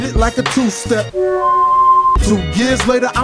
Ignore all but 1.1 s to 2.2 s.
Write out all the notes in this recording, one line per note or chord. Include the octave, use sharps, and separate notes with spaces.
F#4 D5
C6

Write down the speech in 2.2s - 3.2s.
Two years later, I